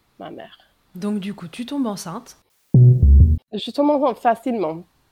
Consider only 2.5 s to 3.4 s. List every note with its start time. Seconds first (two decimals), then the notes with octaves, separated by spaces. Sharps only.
2.74 B2
3.02 C#2
3.20 D#2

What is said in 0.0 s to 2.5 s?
ma mère. Donc, du coup, tu tombes enceinte?